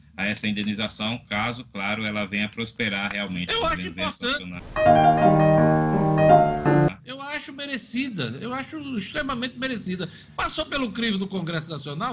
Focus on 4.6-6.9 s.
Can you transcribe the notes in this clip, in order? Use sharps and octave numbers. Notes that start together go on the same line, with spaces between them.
D#5
D#2 F5
G5
F5
D#5
D#3 G3 F5
D#5
D#2
D#3 G3
D#5
D2 F5
D3 F3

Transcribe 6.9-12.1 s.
eu acho merecida, eu acho extremamente merecida. Passou pelo crivo do Congresso Nacional,